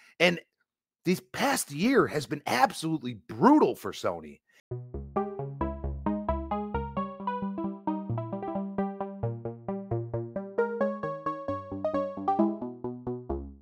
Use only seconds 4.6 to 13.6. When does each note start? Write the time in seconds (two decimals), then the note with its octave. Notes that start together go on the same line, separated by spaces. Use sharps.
4.71 B2
4.94 C#2
5.16 G#3 G4
5.39 C#3
5.61 C#2 E4
5.84 C#2
6.06 G#3 D#4
6.29 C#2 E4
6.51 G#3 G#4
6.74 C#2 A#4
6.97 G3 C#5
7.20 G3
7.27 B4
7.42 G3
7.58 E4
7.64 G3
7.87 G3 D#4
8.10 A#2
8.18 E4
8.33 G3
8.43 G4
8.48 E4
8.55 G3
8.78 G3 G4
9.00 G3
9.23 A#2
9.45 A#2
9.68 G3
9.91 A#2
10.14 A#2
10.36 G3
10.58 G#3 A#4
10.81 G#3 C#5
11.03 D#3 C#5
11.26 D#3 C#5
11.48 G2 C#5
11.71 G2
11.84 D#5
11.94 G2 C#5
12.17 G2
12.28 G4
12.39 G#3 E4
12.61 B2
12.84 B2
13.07 B2
13.29 C#2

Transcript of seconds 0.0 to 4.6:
And this past year has been absolutely brutal for Sony.